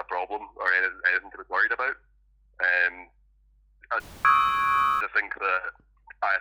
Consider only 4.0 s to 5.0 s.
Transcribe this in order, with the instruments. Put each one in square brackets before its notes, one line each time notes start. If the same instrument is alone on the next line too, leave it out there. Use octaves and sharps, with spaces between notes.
[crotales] C#6 D#6 E6 F#6 G#6 D7